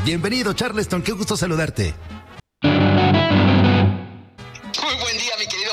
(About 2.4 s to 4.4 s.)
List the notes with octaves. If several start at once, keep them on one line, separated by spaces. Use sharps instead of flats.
G2 D3 F#3 D4
D4
F#4
E4
G2 F#3 B3 D4
C4
B3